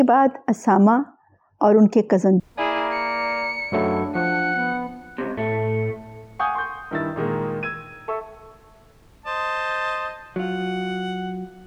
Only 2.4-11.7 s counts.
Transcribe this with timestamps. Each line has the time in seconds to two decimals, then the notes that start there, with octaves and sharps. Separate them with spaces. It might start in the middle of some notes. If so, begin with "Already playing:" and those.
2.58 A#3 E4 G#4 D5
2.92 C#7
3.72 F#2 F#3 A3 D4 E4
4.15 F3 F#5 C#7
4.55 B3
5.18 C#2 G2 C3
5.37 A2 A3
6.39 F5 F#5 G#5 C#6 D#6 G6
6.55 C6 C#6 G6
6.91 G2 D#3 E4 E5 E6 A6
7.16 A#2 D#3 G#3 A#3
7.63 E6 G#6 D#7
8.08 A4 E5 C#6 E6
9.26 C5 D#5 A5
10.36 F#3 F4 F#5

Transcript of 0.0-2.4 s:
بعد اسامہ اور ان کے کزن